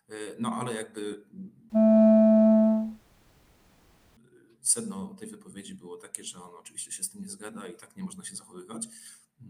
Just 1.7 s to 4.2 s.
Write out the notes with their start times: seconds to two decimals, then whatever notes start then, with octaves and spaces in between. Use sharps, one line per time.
1.75 A3